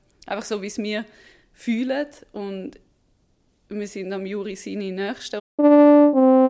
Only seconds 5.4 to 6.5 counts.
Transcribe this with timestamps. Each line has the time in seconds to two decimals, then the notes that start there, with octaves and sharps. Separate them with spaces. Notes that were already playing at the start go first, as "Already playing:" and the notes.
5.59 D4
6.14 C4